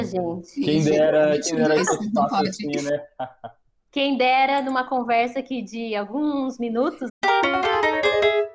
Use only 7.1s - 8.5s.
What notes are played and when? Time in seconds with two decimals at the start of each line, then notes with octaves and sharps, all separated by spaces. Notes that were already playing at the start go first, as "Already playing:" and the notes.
7.23 G4 A#4
7.43 C#4 F4
7.54 F#4
7.63 F4 G4 A4
7.73 G#4
7.83 D#4 A4
7.93 C#5
8.03 G#4 C5 D5
8.12 D#5
8.22 G#4 E5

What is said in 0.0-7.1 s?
quem, gente. Quem dera, quem dera isso assim, né? Quem dera numa conversa que de alguns minutos,